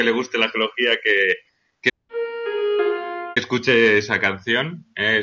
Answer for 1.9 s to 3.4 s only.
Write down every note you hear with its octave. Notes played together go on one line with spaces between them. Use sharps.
A#4
G#4
F4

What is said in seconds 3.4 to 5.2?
escuche esa canción. eh,